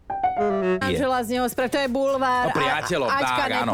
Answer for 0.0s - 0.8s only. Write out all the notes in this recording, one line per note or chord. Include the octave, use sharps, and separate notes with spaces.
G5
F#5
G#3 F5
G3 E5
F#3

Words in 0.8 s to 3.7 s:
manžela z neho sprav, to je bulvár. No priateľom, a, Aťka, tak, áno.